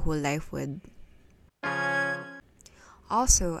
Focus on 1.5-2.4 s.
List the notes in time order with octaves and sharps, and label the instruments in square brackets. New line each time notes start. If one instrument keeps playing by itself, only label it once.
[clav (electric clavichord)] C#3 F3 F4 [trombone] C#4 [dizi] G#6